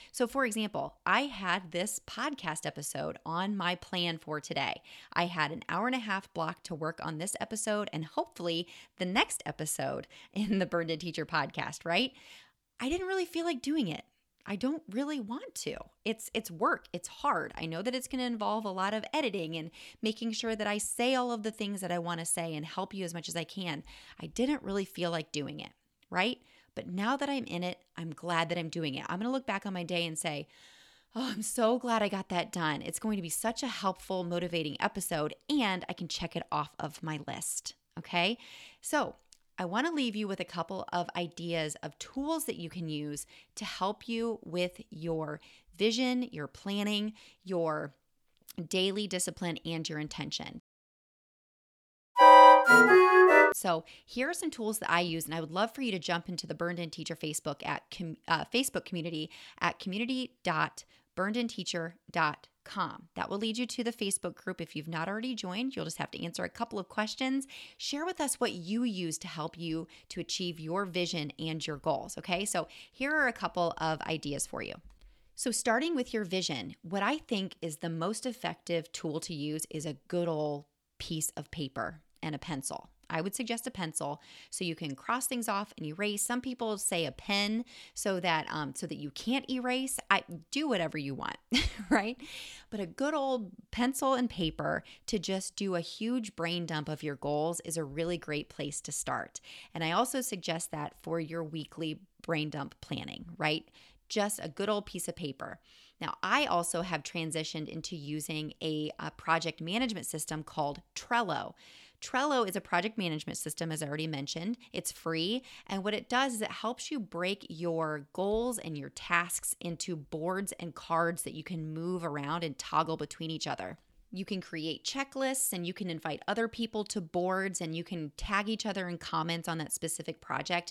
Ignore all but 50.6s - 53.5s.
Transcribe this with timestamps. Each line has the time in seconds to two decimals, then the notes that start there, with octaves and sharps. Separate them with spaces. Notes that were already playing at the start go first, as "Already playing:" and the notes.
52.17 D#4 C5 C#5 G5 B5
52.67 F2 D#3 B3 B5 F6
52.88 F#4 G#4
53.29 D#4 G4 G#4 B4 D5 E5